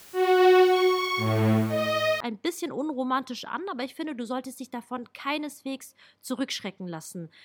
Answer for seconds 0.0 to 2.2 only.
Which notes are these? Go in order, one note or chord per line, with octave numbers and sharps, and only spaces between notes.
F#4
C#6
A2
D#5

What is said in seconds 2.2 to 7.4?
ein bisschen unromantisch an, aber ich finde, du solltest dich davon keineswegs zurückschrecken lassen.